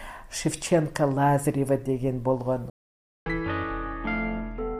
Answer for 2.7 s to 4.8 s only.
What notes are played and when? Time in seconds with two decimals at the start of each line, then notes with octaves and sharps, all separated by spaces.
3.26 D#1 E3 A4 B6
3.46 F#2 C#4 D4 D#5
3.70 E1
4.04 F2 A3 D4 F5
4.58 G2 B3 A4